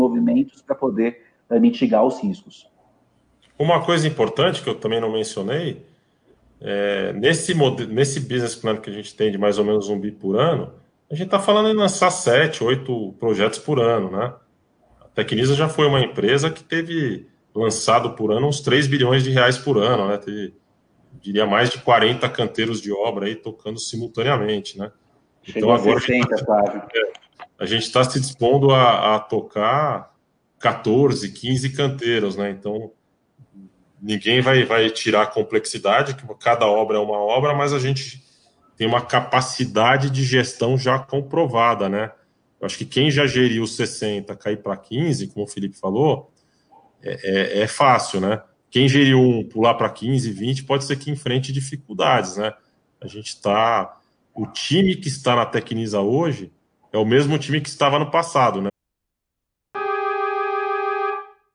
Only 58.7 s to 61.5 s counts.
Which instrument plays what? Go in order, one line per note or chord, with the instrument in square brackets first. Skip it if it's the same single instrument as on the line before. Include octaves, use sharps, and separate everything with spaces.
[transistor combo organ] G4 G#4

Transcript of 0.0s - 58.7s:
movimentos para poder mitigar os riscos. Uma coisa importante que eu também não mencionei, é, nesse, nesse business plan que a gente tem de mais ou menos um bi por ano, a gente está falando em lançar sete, oito projetos por ano, né? A Tecnisa já foi uma empresa que teve lançado por ano uns 3 bilhões de reais por ano, né? Teve, diria mais de 40 canteiros de obra aí tocando simultaneamente, né? Chegou então agora 60, tá, a gente está se dispondo a, a, tocar 14, 15 canteiros, né? Então ninguém vai, vai tirar a complexidade, que cada obra é uma obra, mas a gente tem uma capacidade de gestão já comprovada, né? Eu acho que quem já geriu 60 cair para 15, como o Felipe falou, é, é, é fácil, né? Quem geriu um pular para 15, 20, pode ser que enfrente dificuldades, né? A gente está. O time que está na Tecnisa hoje é o mesmo time que estava no passado, né?